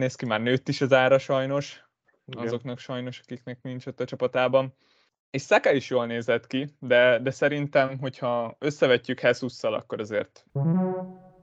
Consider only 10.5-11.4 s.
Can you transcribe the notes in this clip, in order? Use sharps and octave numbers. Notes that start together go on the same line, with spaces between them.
C#3
E3
F#3